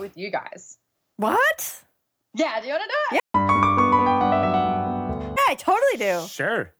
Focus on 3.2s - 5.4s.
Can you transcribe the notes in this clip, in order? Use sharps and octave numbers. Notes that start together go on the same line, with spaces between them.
G2 B5
C#6
G2
D6
B3 C#6
B5
B3
G5
G2 F#5
E5
F#3 E5
F#5
G2
B3
D2